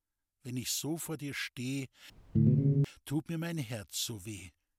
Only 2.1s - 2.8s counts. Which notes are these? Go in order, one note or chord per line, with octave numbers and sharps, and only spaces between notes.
A2 D3
B2
C#3